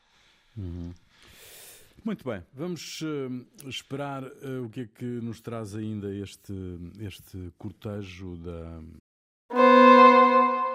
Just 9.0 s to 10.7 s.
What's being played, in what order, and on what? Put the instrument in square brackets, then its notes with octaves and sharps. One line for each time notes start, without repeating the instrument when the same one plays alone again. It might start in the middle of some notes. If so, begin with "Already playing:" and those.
[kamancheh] B3 C5